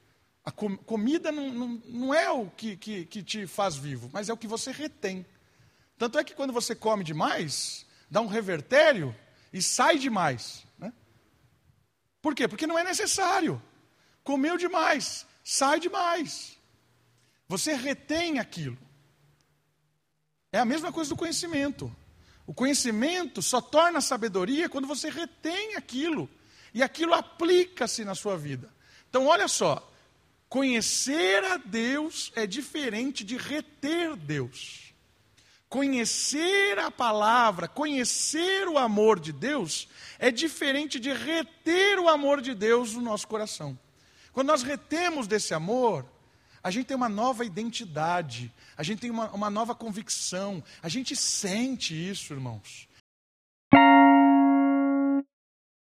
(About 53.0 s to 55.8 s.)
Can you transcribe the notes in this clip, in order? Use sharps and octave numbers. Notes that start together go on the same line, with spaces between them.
C#4 F5 A#5